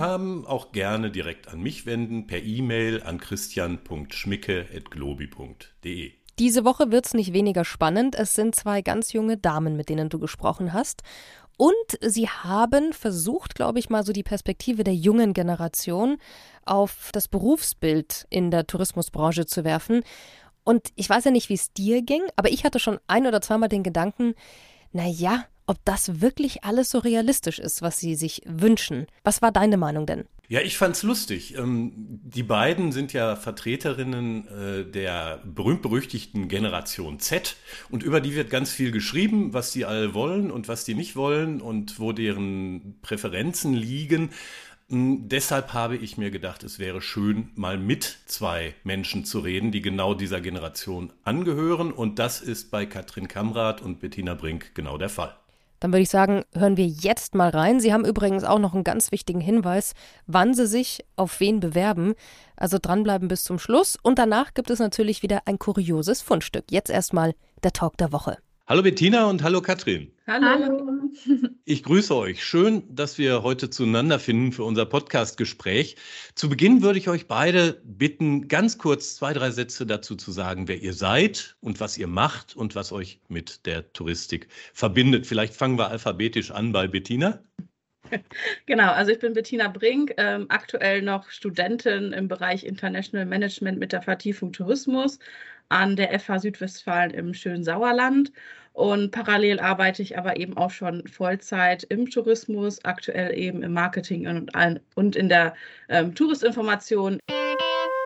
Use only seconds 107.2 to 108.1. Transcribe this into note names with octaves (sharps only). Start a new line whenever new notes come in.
D4 C5
E4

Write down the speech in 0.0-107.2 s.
haben, auch gerne direkt an mich wenden per E-Mail an christian.schmicke.globi.de. Diese Woche wird es nicht weniger spannend. Es sind zwei ganz junge Damen, mit denen du gesprochen hast. Und sie haben versucht, glaube ich, mal so die Perspektive der jungen Generation auf das Berufsbild in der Tourismusbranche zu werfen. Und ich weiß ja nicht, wie es dir ging, aber ich hatte schon ein oder zweimal den Gedanken, na ja, ob das wirklich alles so realistisch ist, was sie sich wünschen. Was war deine Meinung denn? Ja, ich fand's lustig. Ähm, die beiden sind ja Vertreterinnen äh, der berühmt-berüchtigten Generation Z und über die wird ganz viel geschrieben, was die alle wollen und was die nicht wollen und wo deren Präferenzen liegen. Hm, deshalb habe ich mir gedacht, es wäre schön, mal mit zwei Menschen zu reden, die genau dieser Generation angehören. Und das ist bei Katrin Kamrath und Bettina Brink genau der Fall. Dann würde ich sagen, hören wir jetzt mal rein. Sie haben übrigens auch noch einen ganz wichtigen Hinweis, wann Sie sich auf wen bewerben. Also dranbleiben bis zum Schluss. Und danach gibt es natürlich wieder ein kurioses Fundstück. Jetzt erstmal der Talk der Woche. Hallo Bettina und hallo Katrin. Hallo. Ich grüße euch. Schön, dass wir heute zueinander finden für unser Podcast-Gespräch. Zu Beginn würde ich euch beide bitten, ganz kurz zwei, drei Sätze dazu zu sagen, wer ihr seid und was ihr macht und was euch mit der Touristik verbindet. Vielleicht fangen wir alphabetisch an bei Bettina. Genau, also ich bin Bettina Brink, ähm, aktuell noch Studentin im Bereich International Management mit der Vertiefung Tourismus an der FH Südwestfalen im schönen Sauerland. Und parallel arbeite ich aber eben auch schon Vollzeit im Tourismus, aktuell eben im Marketing und, und in der ähm, Touristinformation